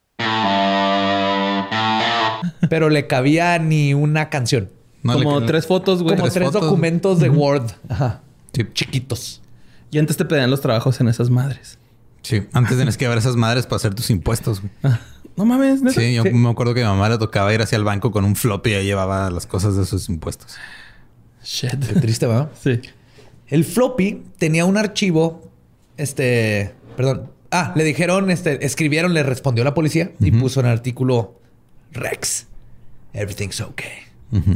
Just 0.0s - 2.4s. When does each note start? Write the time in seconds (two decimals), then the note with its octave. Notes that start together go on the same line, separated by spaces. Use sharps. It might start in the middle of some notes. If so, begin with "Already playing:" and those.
0.20 A#2
0.25 A2
0.43 G2
1.72 A2
2.00 A#2
2.20 A2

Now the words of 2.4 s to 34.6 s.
pero le cabía ni una canción. No le- Como tres fotos, güey. Como tres documentos de Word. Ajá. Sí. Chiquitos. Y antes te pedían los trabajos en esas madres. Sí, antes tenías que llevar esas madres para hacer tus impuestos. güey. No mames, ¿neta? Sí, yo me acuerdo que mi mamá le tocaba ir hacia el banco con un floppy y ahí llevaba las cosas de sus impuestos. Shit. Qué triste, ¿verdad? Sí. El floppy tenía un archivo, este, perdón. Ah, le dijeron, este, escribieron, le respondió la policía y puso en el artículo Rex. Everything's okay.